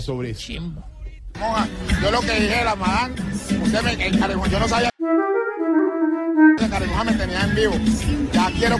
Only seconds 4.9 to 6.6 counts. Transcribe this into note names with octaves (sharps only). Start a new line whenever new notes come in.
E4
G4
A#4
G#4
E4
D#4
G4
E4
D#4
E4
D#4